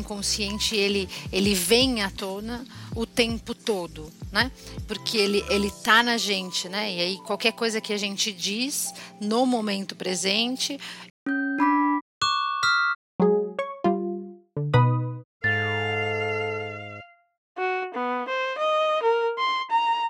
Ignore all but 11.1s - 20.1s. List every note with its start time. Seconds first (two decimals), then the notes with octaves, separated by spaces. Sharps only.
11.26 C#4 G6
11.58 D4 B5 D6 B6
12.22 C#6 D6 F#6 E7
12.63 D#6 F6 B6
13.20 F#3 G#3 G#4
13.59 C#5 C#6
13.84 G3 F4
14.57 D3
14.74 B2 D#4 B4 B5 D#6
15.44 G#2 A4 F5 A6
17.58 F#4
17.94 B3
18.28 C5
18.58 D#5
19.03 A#4
19.39 C6
19.71 A#5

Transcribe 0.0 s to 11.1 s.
inconsciente ele, ele vem à tona o tempo todo, né? Porque ele ele tá na gente, né? E aí qualquer coisa que a gente diz no momento presente